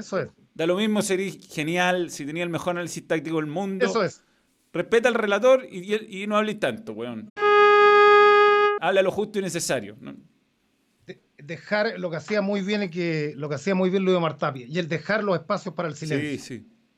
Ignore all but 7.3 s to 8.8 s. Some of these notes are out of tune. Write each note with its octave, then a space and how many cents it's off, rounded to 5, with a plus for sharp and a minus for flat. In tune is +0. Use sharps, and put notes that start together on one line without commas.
G#4 -10